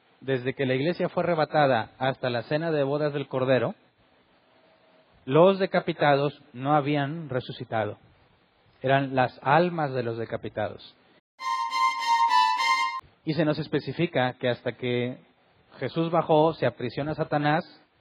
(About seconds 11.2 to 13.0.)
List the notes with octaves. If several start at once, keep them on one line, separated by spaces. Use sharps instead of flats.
A#5 C6
A#5 C6
A#5 C6
A5 B5
A#5 C6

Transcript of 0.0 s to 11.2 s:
desde que la iglesia fue arrebatada hasta la cena de bodas del Cordero, los decapitados no habían resucitado. Eran las almas de los decapitados.